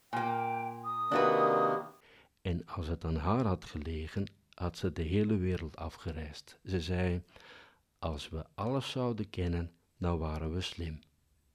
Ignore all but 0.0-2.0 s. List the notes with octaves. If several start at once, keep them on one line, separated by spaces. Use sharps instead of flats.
A#2 A#3 G5
D#6
C3 D#3 A#3 D4 F#4 B4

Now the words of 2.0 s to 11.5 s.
en als het aan haar had gelegen, had ze de hele wereld afgereisd. Ze zei: Als we alles zouden kennen, dan waren we slim.